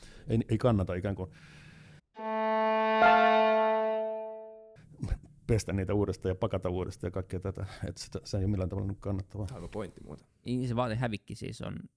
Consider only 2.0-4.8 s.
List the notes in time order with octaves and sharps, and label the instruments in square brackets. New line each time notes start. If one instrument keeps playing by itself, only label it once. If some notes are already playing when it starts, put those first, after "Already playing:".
[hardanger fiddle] A3
[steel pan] F5 A5